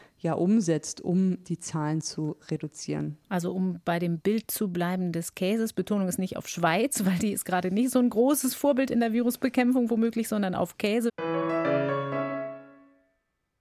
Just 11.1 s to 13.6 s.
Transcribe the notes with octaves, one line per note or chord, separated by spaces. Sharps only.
E3 B4
C#5
E3
E5
C#3 D5
C#3 C#5
C#4 E5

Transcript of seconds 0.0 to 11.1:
ja umsetzt, um die Zahlen zu reduzieren. Also um bei dem Bild zu bleiben des Käses, Betonung ist nicht auf Schweiz, weil die ist gerade nicht so ein großes Vorbild in der Virusbekämpfung womöglich, sondern auf Käse.